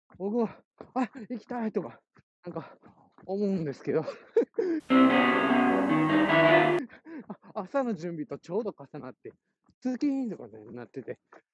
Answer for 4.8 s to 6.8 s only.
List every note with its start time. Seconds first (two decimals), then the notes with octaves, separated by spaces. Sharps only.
4.90 C2 C4
5.10 B2 C#4
5.30 C2
5.49 B2
5.70 G2
5.89 D#3
6.08 G2 D#4
6.29 D#3 E4
6.44 E4
6.48 D#2 F4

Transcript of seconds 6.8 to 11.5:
朝の準備とちょうど重なって、通勤とかね、なってて、